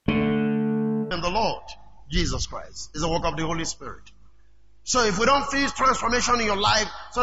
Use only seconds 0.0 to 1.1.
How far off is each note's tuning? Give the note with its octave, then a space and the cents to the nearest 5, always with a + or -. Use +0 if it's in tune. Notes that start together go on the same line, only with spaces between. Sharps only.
D3 +0 A3 +0